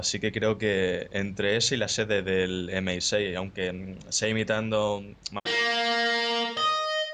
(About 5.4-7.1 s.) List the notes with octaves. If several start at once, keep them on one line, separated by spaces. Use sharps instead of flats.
A#3
D#5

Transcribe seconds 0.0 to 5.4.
Así que creo que entre ese y la sede del MI6, aunque sea imitando más